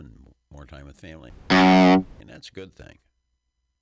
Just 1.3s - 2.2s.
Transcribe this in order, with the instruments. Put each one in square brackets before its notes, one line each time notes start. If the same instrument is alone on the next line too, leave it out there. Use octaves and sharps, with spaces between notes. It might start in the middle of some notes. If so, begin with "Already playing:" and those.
[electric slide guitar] F#2